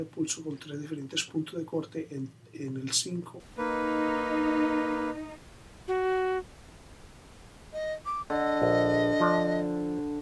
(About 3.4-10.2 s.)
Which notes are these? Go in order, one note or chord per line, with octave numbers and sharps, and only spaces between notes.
A#3 D#4 B4
F#4
D#5
D6
D3 D#5
A#1
F3 D4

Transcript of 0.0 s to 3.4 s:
pulso con tres diferentes puntos de corte en, en el 5,